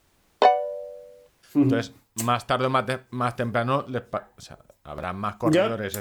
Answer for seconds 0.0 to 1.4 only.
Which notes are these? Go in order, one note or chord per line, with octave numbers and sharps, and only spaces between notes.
B4 D5 F#5